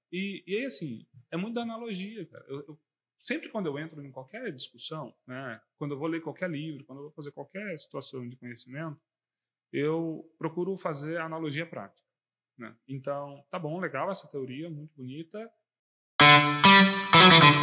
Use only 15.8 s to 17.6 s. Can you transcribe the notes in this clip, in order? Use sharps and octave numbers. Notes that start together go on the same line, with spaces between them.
D3
G3
E3
F#3
E3
D3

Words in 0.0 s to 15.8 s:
E, e aí, assim, é muito da analogia, cara. Eu, eu- sempre quando eu entro em qualquer discussão, né, quando eu vou ler qualquer livro, quando eu vou fazer qualquer situação de conhecimento, eu procuro fazer analogia prática. Né? Então, tá bom, legal essa teoria, muito bonita.